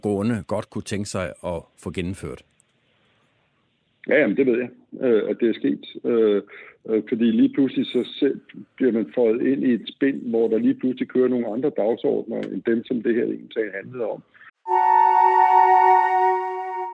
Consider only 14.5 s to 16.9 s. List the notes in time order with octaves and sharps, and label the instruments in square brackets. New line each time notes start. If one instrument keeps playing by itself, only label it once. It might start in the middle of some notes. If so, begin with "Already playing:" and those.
[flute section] F#4 F#5 A#5 [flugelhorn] A5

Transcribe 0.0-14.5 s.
grunde godt kunne tænke sig at få gennemført? Ja, jamen, det ved jeg, øh, at det er sket. Øh, øh, fordi lige pludselig så selv bliver man fået ind i et spind, hvor der lige pludselig kører nogle andre dagsordner, end dem, som det her egentlig handlede om.